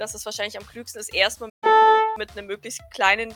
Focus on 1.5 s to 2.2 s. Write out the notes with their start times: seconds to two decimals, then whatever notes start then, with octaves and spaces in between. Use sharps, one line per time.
1.65 A4